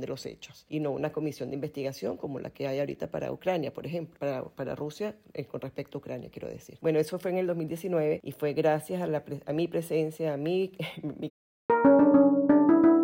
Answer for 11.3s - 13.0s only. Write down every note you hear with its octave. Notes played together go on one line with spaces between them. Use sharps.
A#4
C#4
D4
C#4
D4
E4
E4